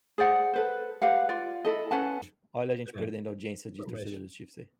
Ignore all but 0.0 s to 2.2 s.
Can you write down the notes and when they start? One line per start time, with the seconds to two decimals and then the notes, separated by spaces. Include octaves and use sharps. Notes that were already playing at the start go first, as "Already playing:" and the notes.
0.18 G#4 C5 D5 F#5
0.54 A4 B4 C5
1.02 G4 B4 F5 F#5
1.29 F4 D5
1.65 E4 A4 D#5
1.91 C#4 B4 F#5 A5